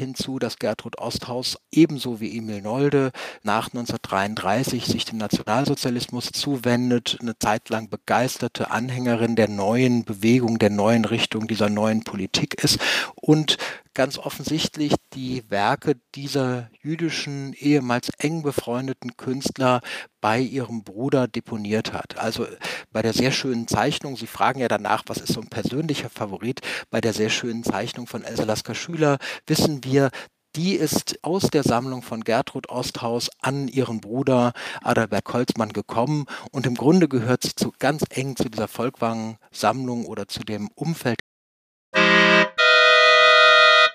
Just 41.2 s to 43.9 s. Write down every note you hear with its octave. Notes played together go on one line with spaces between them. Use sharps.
F3 G#3 E4 G4 C5 D#5
B4 D#5 E5 D#6 F6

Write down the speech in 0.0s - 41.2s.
hinzu, dass Gertrud Osthaus ebenso wie Emil Nolde nach 1933 sich dem Nationalsozialismus zuwendet, eine Zeit lang begeisterte Anhängerin der neuen Bewegung, der neuen Richtung, dieser neuen Politik ist und ganz offensichtlich die Werke dieser jüdischen, ehemals eng befreundeten Künstler bei ihrem Bruder deponiert hat. Also bei der sehr schönen Zeichnung, Sie fragen ja danach, was ist so ein persönlicher Favorit, bei der sehr schönen Zeichnung von Elsa Lasker Schüler wissen wir, die ist aus der Sammlung von Gertrud Osthaus an ihren Bruder Adalbert Kolzmann gekommen. Und im Grunde gehört sie zu, ganz eng zu dieser Volkwang-Sammlung oder zu dem Umfeld